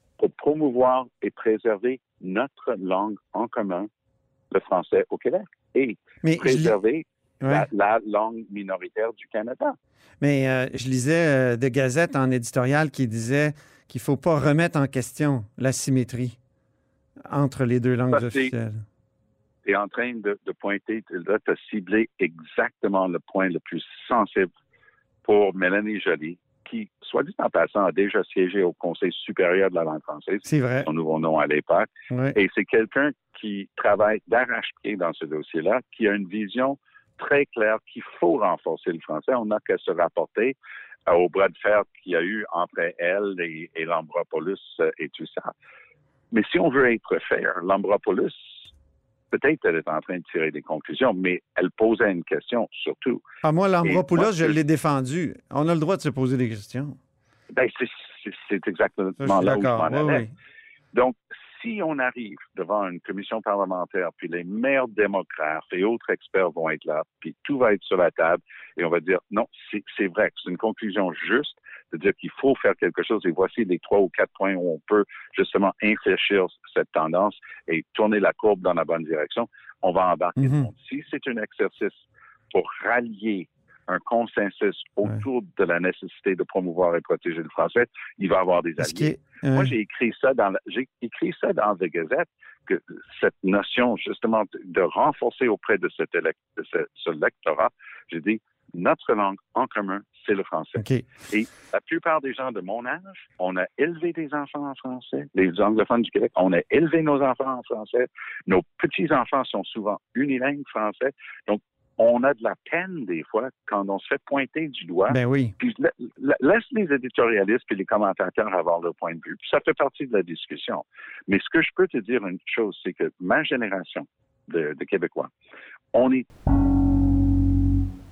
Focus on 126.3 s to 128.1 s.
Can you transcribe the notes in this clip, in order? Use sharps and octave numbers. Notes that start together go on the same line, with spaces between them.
F#1 G#2 C#4